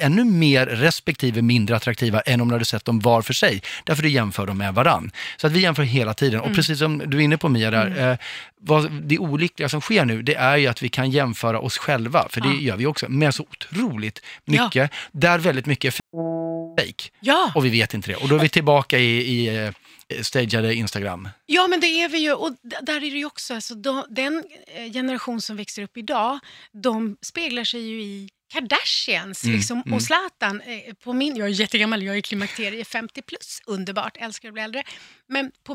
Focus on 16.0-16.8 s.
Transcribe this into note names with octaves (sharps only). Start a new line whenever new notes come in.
E3